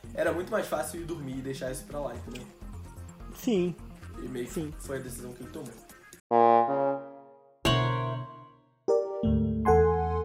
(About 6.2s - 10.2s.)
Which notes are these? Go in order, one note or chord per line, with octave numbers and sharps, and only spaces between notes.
A#2
C#3
B2 D3 E4 A#4 C5 C#5 F#5
G4 A#4 D5
D2 G#2 A3
E2 A4 F#5 G#5 C6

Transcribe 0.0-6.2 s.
era muito mais fácil ir dormir e deixar isso pra lá, entendeu? Sim, E meio Sim. foi a decisão que ele tomou.